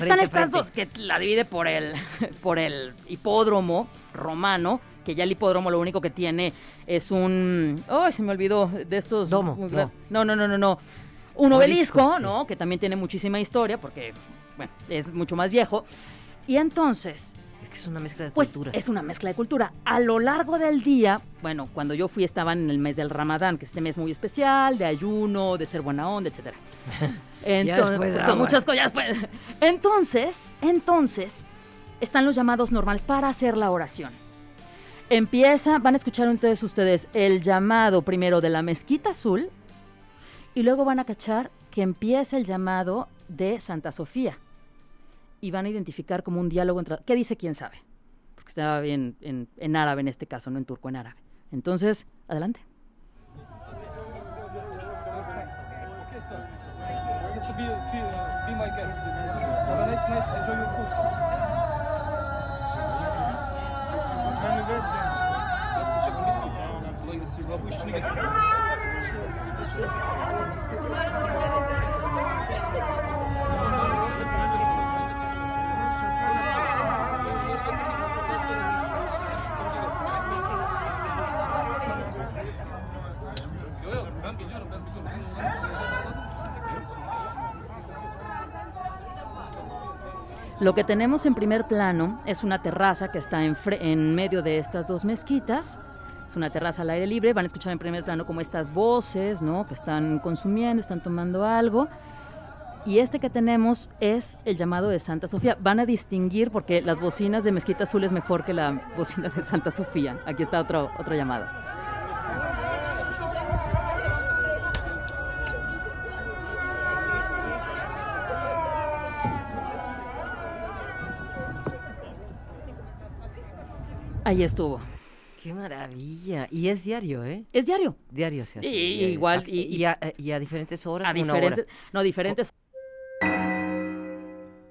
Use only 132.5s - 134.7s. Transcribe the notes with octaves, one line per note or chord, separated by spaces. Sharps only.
C5
F#2 D#4 E5 B6 D#7